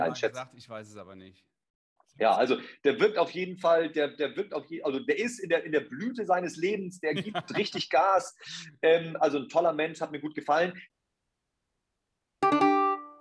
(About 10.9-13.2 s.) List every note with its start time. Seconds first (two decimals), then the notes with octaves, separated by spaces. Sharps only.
12.43 G4
12.52 D4
12.61 G4